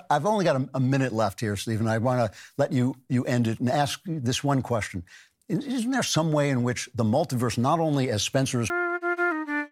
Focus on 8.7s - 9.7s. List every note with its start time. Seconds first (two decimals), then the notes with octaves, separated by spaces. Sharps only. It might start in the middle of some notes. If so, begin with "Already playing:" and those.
Already playing: F4
9.01 F4
9.16 F4
9.31 D#4
9.46 D4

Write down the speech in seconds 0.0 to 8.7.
I've only got a, minute left here, Stephen. I want to let you, you end it and ask this one question. Isn't there some way in which the multiverse, not only, as Spencer has